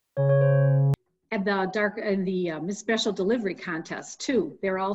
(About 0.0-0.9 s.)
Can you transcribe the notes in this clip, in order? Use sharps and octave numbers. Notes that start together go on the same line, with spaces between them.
C#3 C#5
C#5
C5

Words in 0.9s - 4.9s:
at the dark and the uh, Miss Special Delivery contest too. They're all